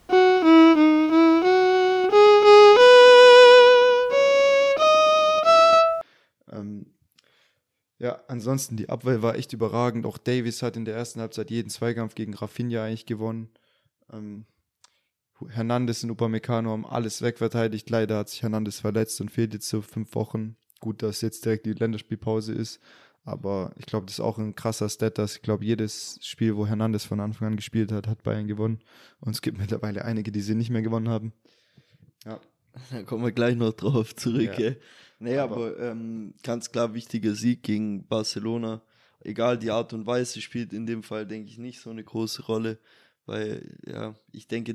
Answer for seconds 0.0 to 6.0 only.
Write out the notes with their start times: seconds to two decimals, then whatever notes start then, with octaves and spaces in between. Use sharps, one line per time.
0.11 F#4
0.44 E4
0.77 D#4
1.12 E4
1.44 F#4
2.11 G#4
2.45 G#4
2.78 B4
4.11 C#5
4.78 D#5
5.45 E5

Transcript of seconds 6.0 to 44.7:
Ähm, ja, ansonsten die Abwehr war echt überragend. Auch Davis hat in der ersten Halbzeit jeden Zweikampf gegen Rafinha eigentlich gewonnen. Ähm, Hernandez und Upamecano haben alles wegverteidigt. Leider hat sich Hernandez verletzt und fehlt jetzt so fünf Wochen. Gut, dass jetzt direkt die Länderspielpause ist. Aber ich glaube, das ist auch ein krasser Stat, dass ich glaube, jedes Spiel, wo Hernandez von Anfang an gespielt hat, hat Bayern gewonnen. Und es gibt mittlerweile einige, die sie nicht mehr gewonnen haben. Ja. Da kommen wir gleich noch drauf zurück. Ja. Nee, aber, aber ähm, ganz klar wichtiger Sieg gegen Barcelona. Egal, die Art und Weise spielt in dem Fall, denke ich, nicht so eine große Rolle. Weil, ja, ich denke,